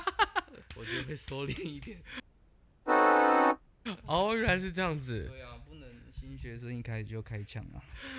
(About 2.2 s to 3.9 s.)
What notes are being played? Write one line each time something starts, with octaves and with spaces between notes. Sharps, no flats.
C4 C#4 D#4 F#4 A4 B4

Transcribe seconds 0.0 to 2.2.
我就会收敛一点。